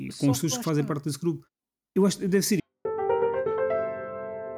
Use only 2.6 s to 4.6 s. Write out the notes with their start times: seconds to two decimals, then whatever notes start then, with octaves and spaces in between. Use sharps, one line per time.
2.85 A4
2.98 G4
3.09 A#4
3.22 A#4
3.34 C5
3.46 A4
3.58 C5
3.70 E5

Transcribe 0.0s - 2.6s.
com as pessoas que fazem parte desse grupo. Eu acho que deve ser